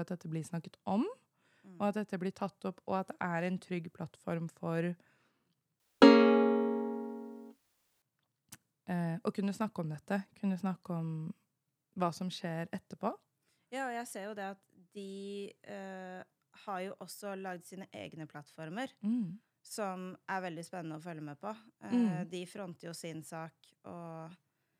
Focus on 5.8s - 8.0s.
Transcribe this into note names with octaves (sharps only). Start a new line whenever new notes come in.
A#3 C#4 G#4